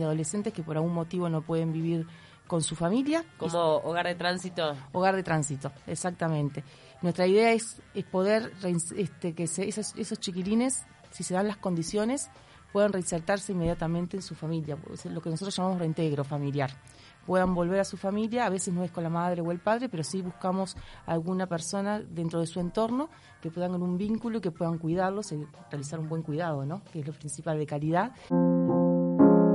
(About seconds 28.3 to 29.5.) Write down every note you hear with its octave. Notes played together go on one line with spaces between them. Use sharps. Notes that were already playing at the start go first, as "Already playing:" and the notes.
Already playing: F3 C4
F3 C4
F3 G#3 C#4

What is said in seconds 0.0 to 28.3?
y adolescentes que por algún motivo no pueden vivir con su familia. Como hogar de tránsito. Hogar de tránsito, exactamente. Nuestra idea es, poder este, que esos, esos chiquilines si se dan las condiciones, puedan reinsertarse inmediatamente en su familia, lo que nosotros llamamos reintegro familiar. Puedan volver a su familia, a veces no es con la madre o el padre, pero sí buscamos alguna persona dentro de su entorno que puedan tener un vínculo y que puedan cuidarlos y realizar un buen cuidado, ¿no? que es lo principal de calidad.